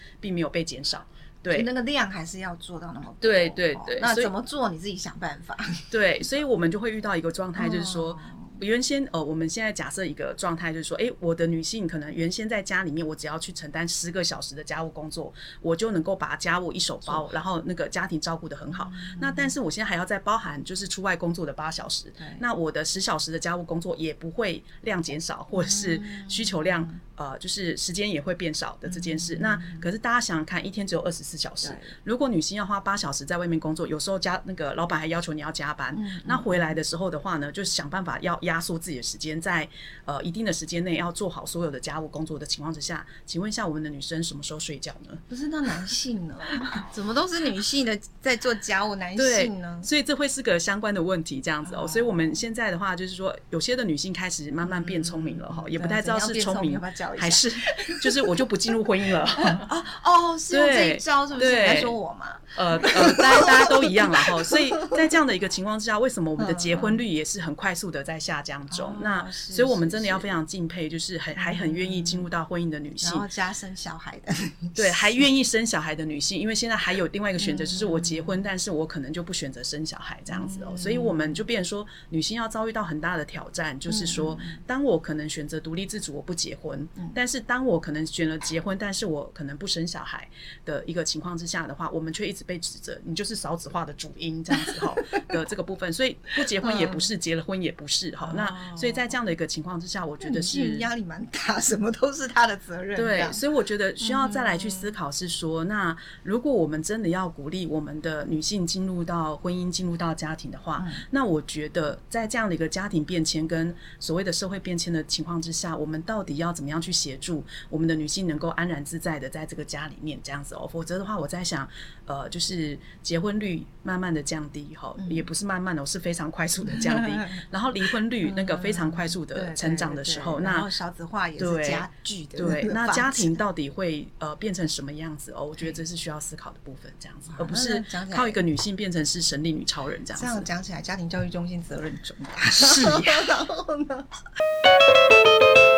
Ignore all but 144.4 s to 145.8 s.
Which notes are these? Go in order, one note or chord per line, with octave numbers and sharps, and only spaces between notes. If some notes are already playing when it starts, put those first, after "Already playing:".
Already playing: D#5
C#5 F#5
E5
C5
E5
A4 E5
A4 D#5
C5 D#5
C5 E5